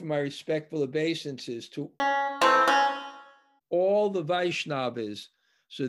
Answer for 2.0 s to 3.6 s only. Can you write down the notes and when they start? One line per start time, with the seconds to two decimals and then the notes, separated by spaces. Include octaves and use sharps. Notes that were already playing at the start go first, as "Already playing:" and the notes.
Already playing: C#4
2.41 E3 A3 C4
2.68 C#4